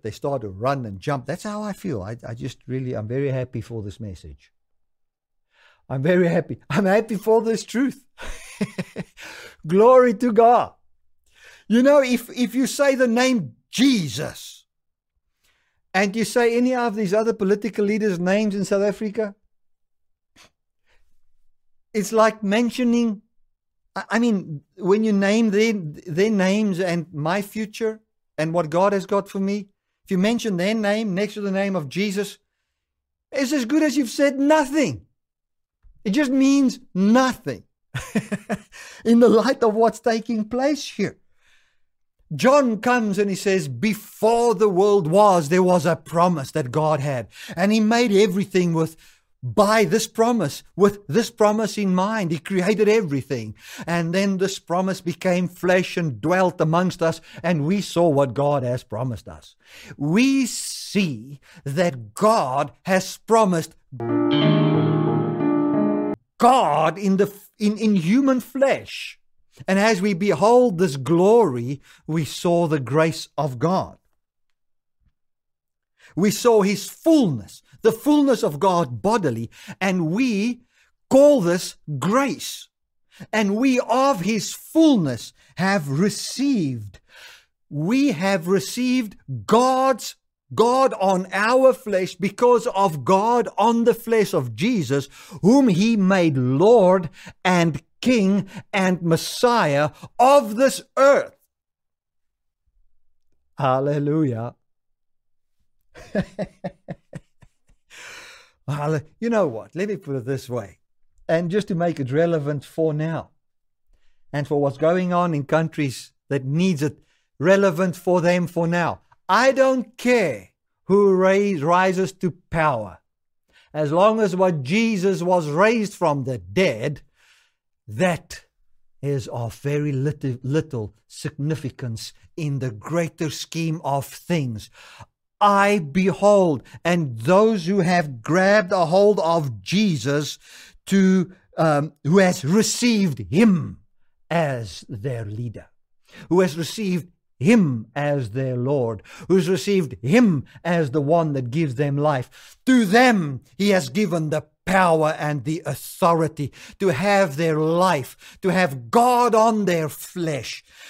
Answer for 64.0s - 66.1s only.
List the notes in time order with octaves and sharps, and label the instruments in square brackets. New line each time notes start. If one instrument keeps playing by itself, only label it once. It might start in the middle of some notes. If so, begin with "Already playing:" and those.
Already playing: [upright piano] A#2
D4
[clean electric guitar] D3
[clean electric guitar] D#2 D#3 [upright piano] G#3
[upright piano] A#2
A#2
D4
G#3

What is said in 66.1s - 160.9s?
God in the in, in human flesh. And as we behold this glory, we saw the grace of God. We saw his fullness, the fullness of God bodily, and we call this grace. And we of his fullness have received. We have received God's God on our flesh because of God on the flesh of Jesus, whom he made Lord and King and Messiah of this earth. Hallelujah. you know what? Let me put it this way. And just to make it relevant for now and for what's going on in countries that needs it relevant for them for now. I don't care who raise, rises to power. As long as what Jesus was raised from the dead, that is of very little, little significance in the greater scheme of things. I behold, and those who have grabbed a hold of Jesus to, um, who has received him as their leader, who has received him as their Lord, who's received him as the one that gives them life. To them he has given the power and the authority to have their life, to have God on their flesh,